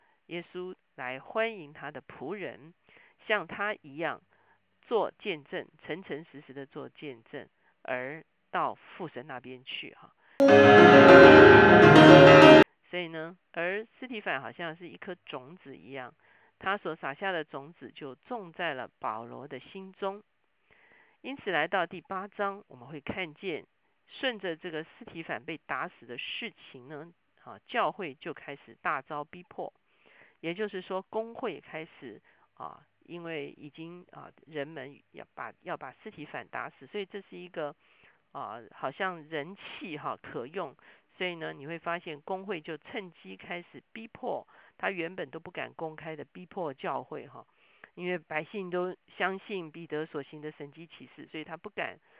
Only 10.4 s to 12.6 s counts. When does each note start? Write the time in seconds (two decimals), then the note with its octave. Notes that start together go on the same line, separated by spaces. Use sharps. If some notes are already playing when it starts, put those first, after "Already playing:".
Already playing: C#4
10.48 G#2
10.63 C#2
10.78 F3
10.92 D#2 C#4
11.08 D#2 C#4 F4
11.22 G#2 D#4 G#4
11.38 G#2
11.53 G#2
11.68 F3
11.82 D#3 F4
11.95 D#2 D#4
12.09 C#3 C#4 F4
12.27 D#2
12.41 C#3 D#4